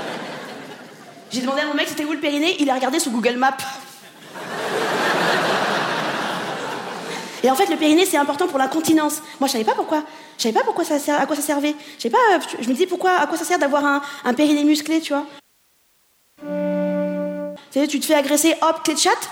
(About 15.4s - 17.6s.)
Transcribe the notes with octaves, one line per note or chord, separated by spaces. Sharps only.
F#3 D4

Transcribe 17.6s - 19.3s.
Tu te fais agresser, hop, clé de chatte.